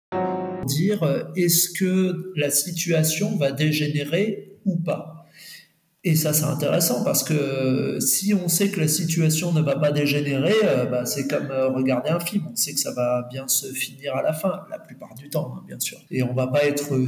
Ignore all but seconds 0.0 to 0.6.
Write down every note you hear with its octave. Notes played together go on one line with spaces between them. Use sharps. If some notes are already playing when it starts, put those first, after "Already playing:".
G#1 G#2 F3 F#3 C4 F#4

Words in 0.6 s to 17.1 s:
dire euh, est-ce que la situation va dégénérer ou pas. Et ça, c'est intéressant parce que si on sait que la situation ne va pas dégénérer, euh, bah, c'est comme euh, regarder un film. On sait que ça va bien se finir à la fin, la plupart du temps, hein, bien sûr. Et on va pas être